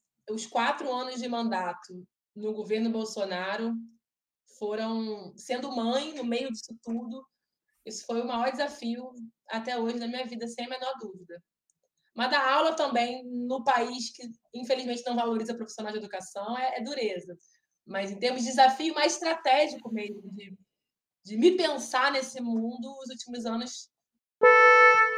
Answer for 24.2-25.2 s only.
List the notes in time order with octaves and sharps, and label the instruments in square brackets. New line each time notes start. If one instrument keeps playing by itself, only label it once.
[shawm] A4 [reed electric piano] B4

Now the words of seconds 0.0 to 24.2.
os quatro anos de mandato no governo Bolsonaro foram sendo mãe no meio disso tudo. Isso foi o maior desafio até hoje na minha vida, sem a menor dúvida. Mas dar aula também no país que, infelizmente, não valoriza profissionais de educação é, é dureza. mas em termos de desafio mais estratégico mesmo, de, de me pensar nesse mundo, os últimos anos